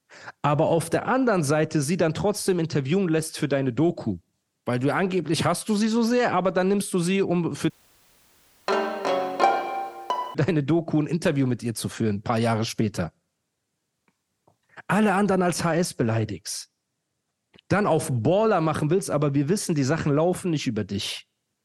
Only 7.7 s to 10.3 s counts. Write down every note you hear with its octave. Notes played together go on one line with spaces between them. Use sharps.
G3 A3 D#4
C#3 F#3 C#5
F4 A#4 G5
B5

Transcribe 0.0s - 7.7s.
aber auf der anderen Seite sie dann trotzdem interviewen lässt für deine Doku, weil du angeblich hast du sie so sehr, aber dann nimmst du sie, um für